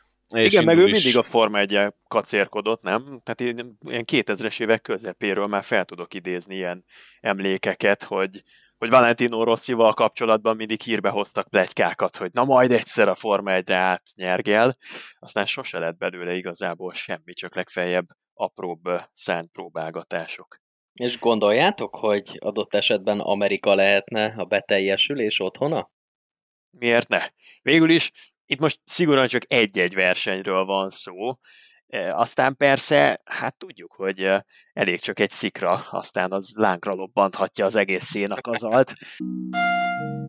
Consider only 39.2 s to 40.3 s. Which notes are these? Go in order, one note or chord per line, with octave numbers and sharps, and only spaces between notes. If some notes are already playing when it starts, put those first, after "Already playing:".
Already playing: F#3 B3 D#4
F5
C#3 G#3 D#4 A#4